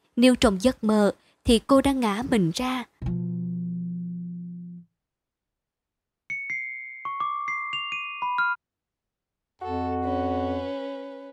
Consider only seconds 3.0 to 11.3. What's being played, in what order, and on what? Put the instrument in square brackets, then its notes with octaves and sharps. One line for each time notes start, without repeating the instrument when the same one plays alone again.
[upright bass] B2 F3
[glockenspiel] C#7
C7
C#6
D6
C7
F7
D#7
B5
F6
[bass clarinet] F2 [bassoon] F#4 [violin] A4
[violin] C#4 B4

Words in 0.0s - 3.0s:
Nếu trong giấc mơ thì cô đã ngã mình ra